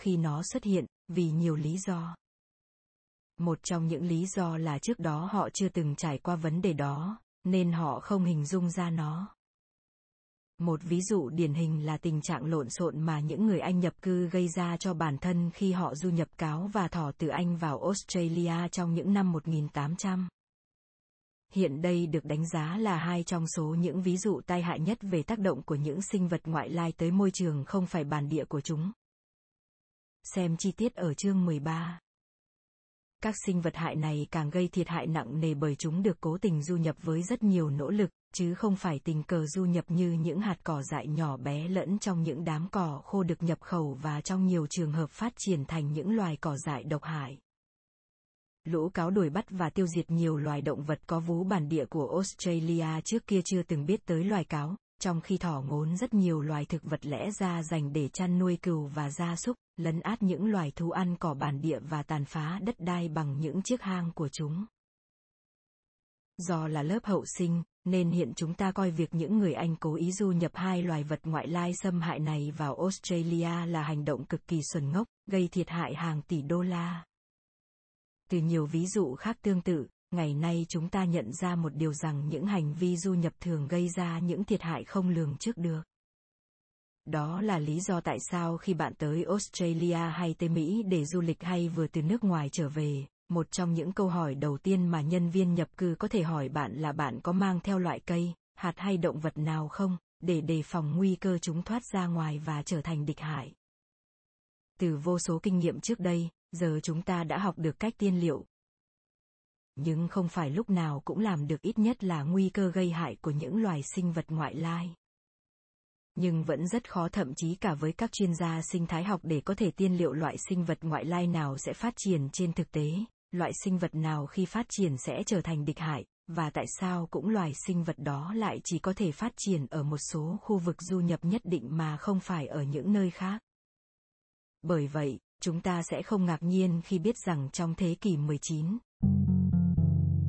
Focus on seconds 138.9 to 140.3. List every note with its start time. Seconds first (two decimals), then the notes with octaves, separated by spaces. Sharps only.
139.02 F#2 C#3 G3
139.28 F#3
139.53 F3
139.77 F#2 C#3 E3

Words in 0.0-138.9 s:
khi nó xuất hiện, vì nhiều lý do một trong những lý do là trước đó họ chưa từng trải qua vấn đề đó, nên họ không hình dung ra nó một ví dụ điển hình là tình trạng lộn xộn mà những người Anh nhập cư gây ra cho bản thân khi họ du nhập cáo và thỏ từ Anh vào Australia trong những năm 1800. Hiện đây được đánh giá là hai trong số những ví dụ tai hại nhất về tác động của những sinh vật ngoại lai tới môi trường không phải bản địa của chúng. Xem chi tiết ở chương 13. Các sinh vật hại này càng gây thiệt hại nặng nề bởi chúng được cố tình du nhập với rất nhiều nỗ lực, chứ không phải tình cờ du nhập như những hạt cỏ dại nhỏ bé lẫn trong những đám cỏ khô được nhập khẩu và trong nhiều trường hợp phát triển thành những loài cỏ dại độc hại. Lũ cáo đuổi bắt và tiêu diệt nhiều loài động vật có vú bản địa của Australia trước kia chưa từng biết tới loài cáo, trong khi thỏ ngốn rất nhiều loài thực vật lẽ ra dành để chăn nuôi cừu và gia súc, lấn át những loài thú ăn cỏ bản địa và tàn phá đất đai bằng những chiếc hang của chúng. Do là lớp hậu sinh, nên hiện chúng ta coi việc những người Anh cố ý du nhập hai loài vật ngoại lai xâm hại này vào Australia là hành động cực kỳ xuẩn ngốc, gây thiệt hại hàng tỷ đô la. Từ nhiều ví dụ khác tương tự, ngày nay chúng ta nhận ra một điều rằng những hành vi du nhập thường gây ra những thiệt hại không lường trước được. Đó là lý do tại sao khi bạn tới Australia hay Tây Mỹ để du lịch hay vừa từ nước ngoài trở về, một trong những câu hỏi đầu tiên mà nhân viên nhập cư có thể hỏi bạn là bạn có mang theo loại cây, hạt hay động vật nào không, để đề phòng nguy cơ chúng thoát ra ngoài và trở thành địch hại. Từ vô số kinh nghiệm trước đây, giờ chúng ta đã học được cách tiên liệu. Nhưng không phải lúc nào cũng làm được ít nhất là nguy cơ gây hại của những loài sinh vật ngoại lai nhưng vẫn rất khó thậm chí cả với các chuyên gia sinh thái học để có thể tiên liệu loại sinh vật ngoại lai nào sẽ phát triển trên thực tế loại sinh vật nào khi phát triển sẽ trở thành địch hại và tại sao cũng loài sinh vật đó lại chỉ có thể phát triển ở một số khu vực du nhập nhất định mà không phải ở những nơi khác. Bởi vậy, chúng ta sẽ không ngạc nhiên khi biết rằng trong thế kỷ 19,